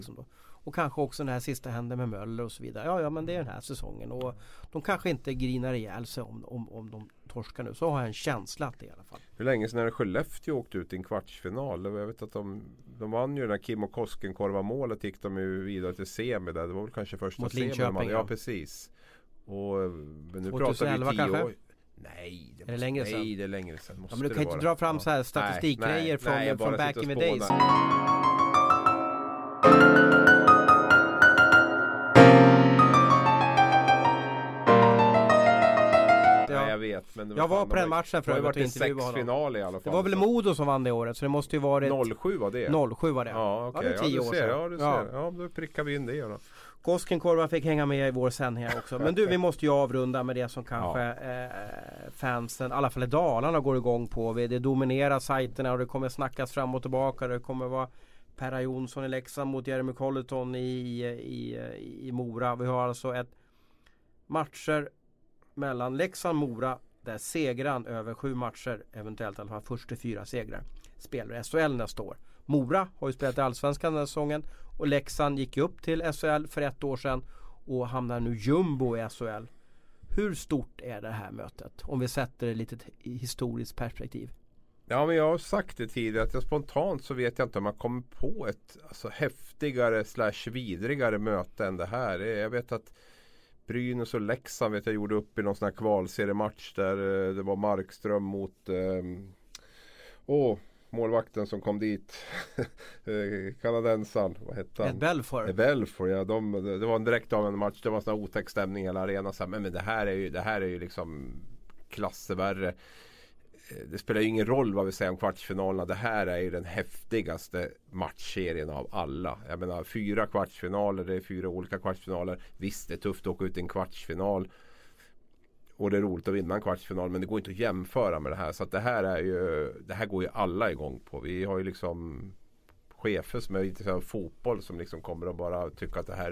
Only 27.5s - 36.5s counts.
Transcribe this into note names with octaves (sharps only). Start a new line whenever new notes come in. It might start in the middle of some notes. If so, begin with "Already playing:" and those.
Already playing: C#3 F#3 B3 G#5 A#5
B5
C#6
C6
C#6
C#6
C6
C#6
D6
E6
E6
D3 F3 A3 C4 D#6
E6
F6
F#6
F6
F#6
D#6
D#6
F6
F#6
F6
F6
C3 F3 A#3 C#4
D#6
D6
C#6
A5
G#5
G5
G5
G5
A#5
A#2 G3 A#3 C6
A#5
A5
E5
D#5
F5
E5
D#5
E5
F5
F#5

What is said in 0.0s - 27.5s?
Liksom då. Och kanske också den här sista händen med Möller och så vidare. Ja, ja men det är den här säsongen. Och de kanske inte grinar ihjäl sig om, om, om de torskar nu. Så har jag en känsla att det i alla fall. Hur länge sedan är det Skellefteå åkte ut i en kvartsfinal? Jag vet att de, de vann ju när Kim och Koskenkorva målet gick de ju vidare till semi där. Det var väl kanske första Mot Linköping. Ja, precis. Och, eh, men nu 2011 pratar vi tio kanske? år. Nej, det, det måste, längre nej, sedan? det är längre sedan. Ja, Måste men du det kan inte dra fram så här statistikgrejer från, nej, jag från back in the days.